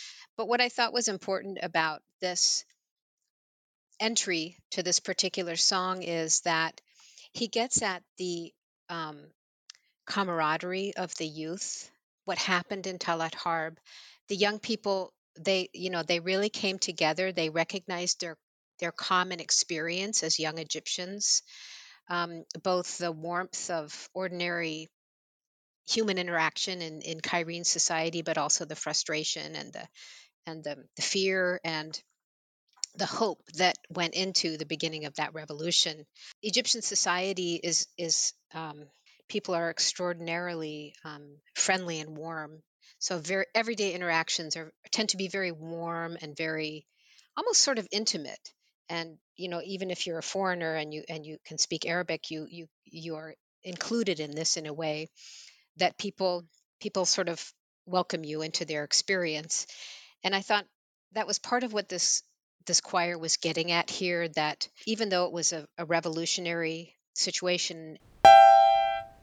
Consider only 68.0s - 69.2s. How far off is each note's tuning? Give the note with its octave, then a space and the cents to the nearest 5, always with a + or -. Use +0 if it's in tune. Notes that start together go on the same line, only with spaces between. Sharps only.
E5 +25 G5 +0